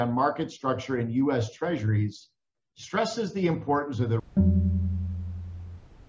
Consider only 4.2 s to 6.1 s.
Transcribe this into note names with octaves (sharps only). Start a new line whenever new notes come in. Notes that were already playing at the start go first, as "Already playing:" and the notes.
F2 F#3 G3